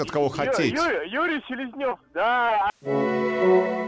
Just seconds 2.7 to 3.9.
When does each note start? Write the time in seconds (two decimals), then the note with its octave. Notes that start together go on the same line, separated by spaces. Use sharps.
2.85 C#3 A3 F#4 B4 E5
3.41 F#3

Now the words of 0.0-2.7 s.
от кого Ю- хотеть. Ю- Юрий Селезнев. Да,